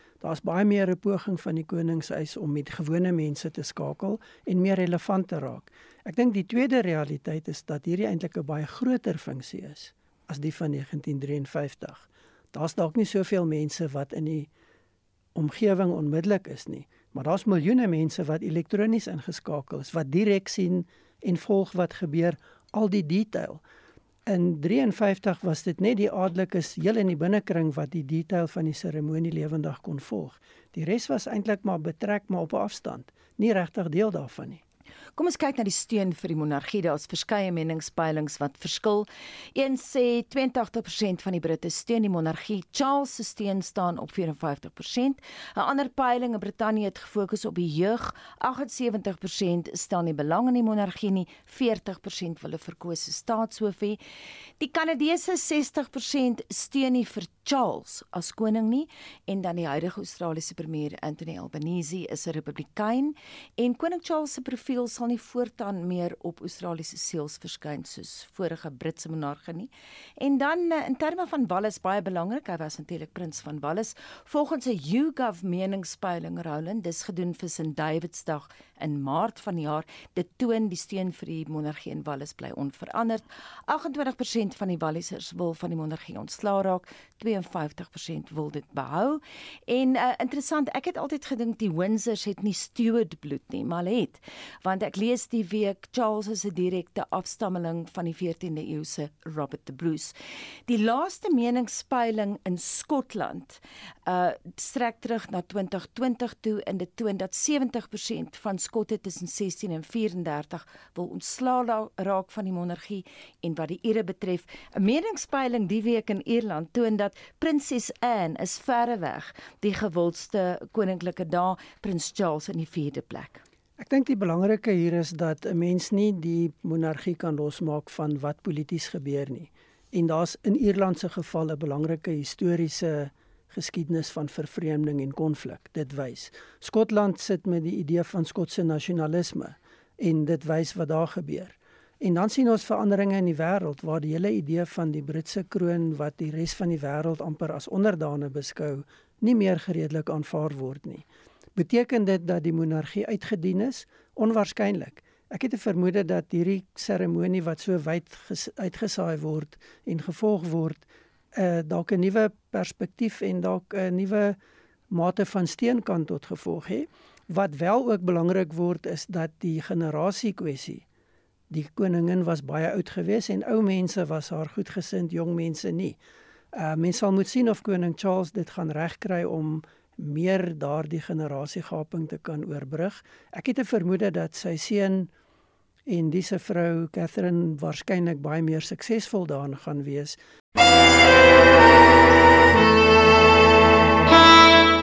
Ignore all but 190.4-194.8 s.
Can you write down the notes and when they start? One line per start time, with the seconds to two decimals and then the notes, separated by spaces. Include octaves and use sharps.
190.58 E2 C3 E3 F5
191.08 C5
191.59 A#4
192.08 A#4
192.57 E2 E3 A3 A4
194.07 E4